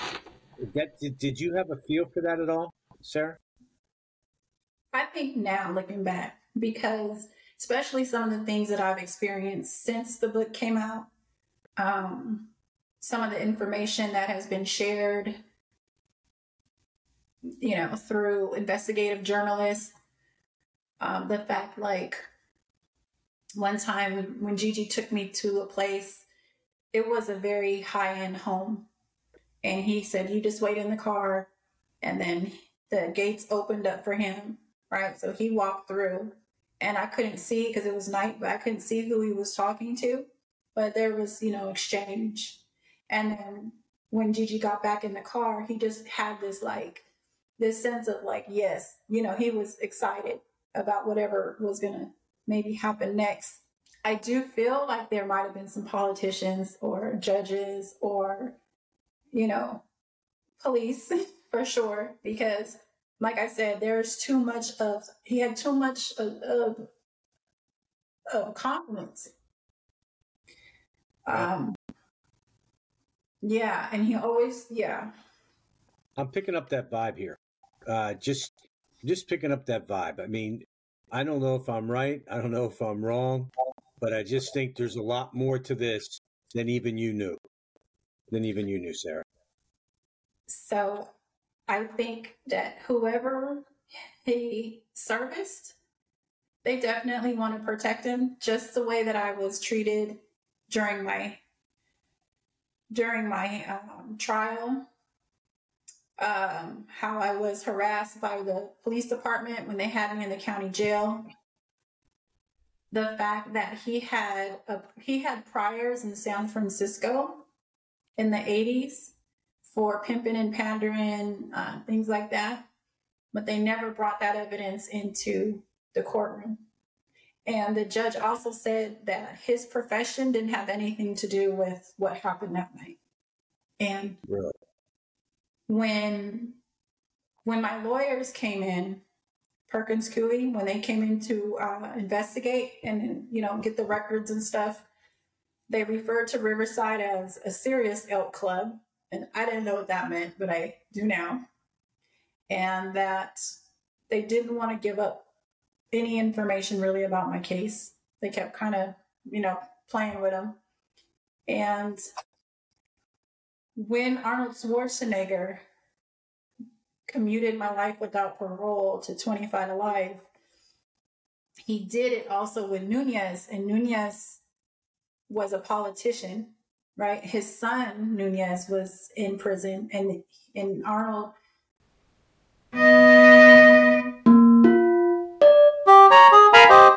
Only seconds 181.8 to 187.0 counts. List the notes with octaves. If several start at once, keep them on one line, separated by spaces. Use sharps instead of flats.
B3 D#5
A#3
F4
D5
G4
C#5 A#5
G#4
A#4 F5 G#5 A#5 B5
G4 C5 D#5